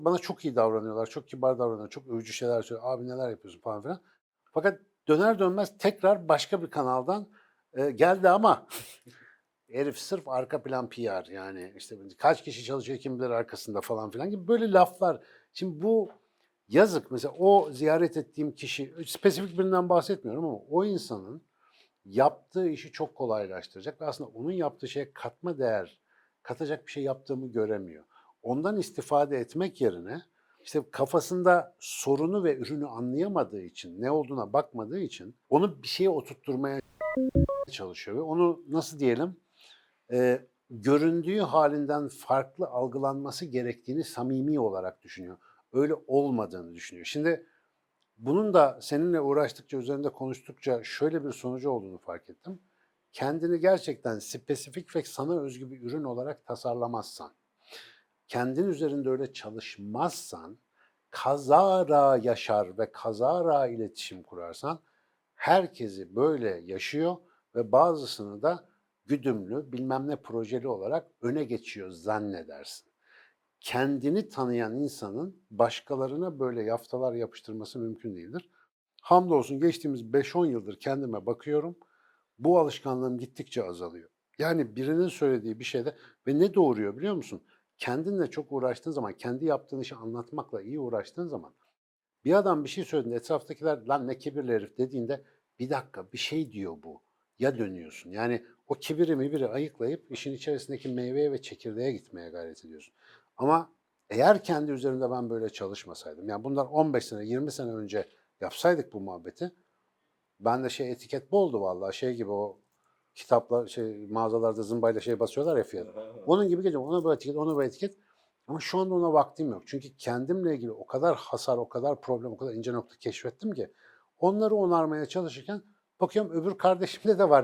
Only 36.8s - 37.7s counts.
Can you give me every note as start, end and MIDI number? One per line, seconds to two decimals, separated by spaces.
37.01 37.15 75
37.01 37.15 83
37.17 37.29 60
37.35 37.44 39
37.35 37.44 48
37.35 37.44 52
37.35 37.44 61
37.49 37.63 73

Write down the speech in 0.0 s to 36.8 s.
Bana çok iyi davranıyorlar, çok kibar davranıyorlar, çok övücü şeyler söylüyor. Abi neler yapıyorsun falan filan. Fakat döner dönmez tekrar başka bir kanaldan e, geldi ama herif sırf arka plan PR yani işte kaç kişi çalışıyor kim bilir arkasında falan filan gibi böyle laflar. Şimdi bu yazık mesela o ziyaret ettiğim kişi spesifik birinden bahsetmiyorum ama o insanın yaptığı işi çok kolaylaştıracak ve aslında onun yaptığı şeye katma değer katacak bir şey yaptığımı göremiyor. Ondan istifade etmek yerine işte kafasında sorunu ve ürünü anlayamadığı için, ne olduğuna bakmadığı için onu bir şeye oturtturmaya